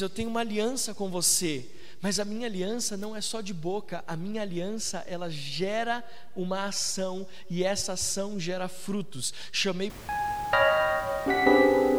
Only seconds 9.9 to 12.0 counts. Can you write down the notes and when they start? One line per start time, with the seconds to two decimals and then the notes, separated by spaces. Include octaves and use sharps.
10.09 G#5
10.53 C#5 D#5 G5 B5 F6 A#6
11.26 C#4 G4 F#5 B6
11.46 C4 D4 G4 G#4 B4 B6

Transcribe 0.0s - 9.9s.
Eu tenho uma aliança com você, mas a minha aliança não é só de boca, a minha aliança ela gera uma ação e essa ação gera frutos. Chamei